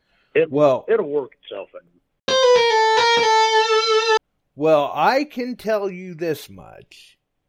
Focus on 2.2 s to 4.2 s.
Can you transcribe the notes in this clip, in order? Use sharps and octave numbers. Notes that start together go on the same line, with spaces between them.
C5
B4
A#4
A4
A#4
A#4
A4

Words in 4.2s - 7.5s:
Well, I can tell you this much.